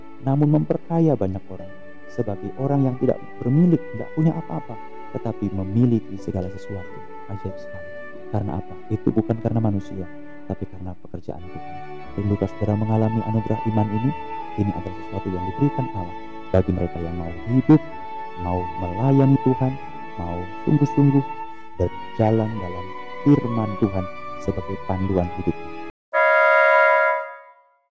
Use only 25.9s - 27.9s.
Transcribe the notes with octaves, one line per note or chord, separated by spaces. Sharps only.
C#5 D#5 F5 B5